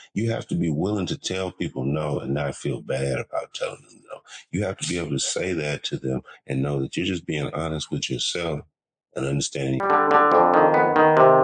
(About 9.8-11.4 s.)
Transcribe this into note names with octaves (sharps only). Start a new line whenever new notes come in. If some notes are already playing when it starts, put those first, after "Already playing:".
Already playing: G3
D3
D3
F2
D#3
B3
D#3
C3